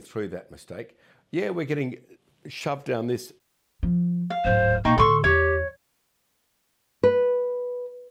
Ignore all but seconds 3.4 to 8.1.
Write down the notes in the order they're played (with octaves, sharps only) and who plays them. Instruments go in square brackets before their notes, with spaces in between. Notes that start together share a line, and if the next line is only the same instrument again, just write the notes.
[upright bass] F3
[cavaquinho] F5
[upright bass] D1 G#2 [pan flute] C5
[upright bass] B2 [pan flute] A#3 [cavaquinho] D#4 G5 C#6
[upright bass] A2 D3 [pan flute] A4 [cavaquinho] C6 C#6
[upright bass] E2 [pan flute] G4 [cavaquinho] C#5
[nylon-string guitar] B4